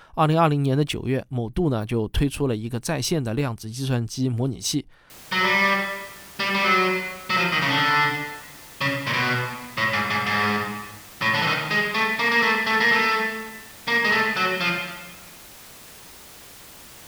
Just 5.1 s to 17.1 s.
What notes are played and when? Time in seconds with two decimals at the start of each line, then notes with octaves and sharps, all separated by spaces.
5.32 F#3
5.43 G3
6.40 G3
6.55 G3
6.64 F#3
7.30 F#3
7.37 F3
7.52 D#3
7.62 C#3
7.69 D3
8.81 C#3
9.07 A#2
9.13 B2
9.78 A2
9.93 G#2
10.10 G#2
10.26 G#2
11.22 A2
11.34 D3
11.42 E3
11.47 D#3
11.71 G#3
11.94 A3
12.19 A#3
12.32 A#3
12.43 A3
12.67 A3
12.80 A#3
12.92 A3
13.88 A#3
14.05 G#3
14.12 A3
14.36 F#3
14.61 F3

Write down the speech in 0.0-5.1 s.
二零二零年的九月，某度呢就推出了一个在线的量子计算机模拟器。